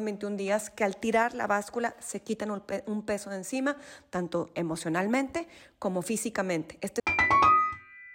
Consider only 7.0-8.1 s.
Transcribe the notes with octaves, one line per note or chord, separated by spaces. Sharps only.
D7
B6
C#6
D#6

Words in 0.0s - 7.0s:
21 días que al tirar la báscula se quitan un peso de encima, tanto emocionalmente como físicamente. Este